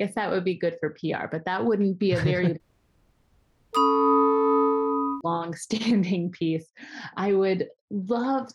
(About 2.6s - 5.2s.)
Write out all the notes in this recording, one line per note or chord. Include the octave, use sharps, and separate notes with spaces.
C#4 A4 B5 D#6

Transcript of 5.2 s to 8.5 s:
long standing piece. I would love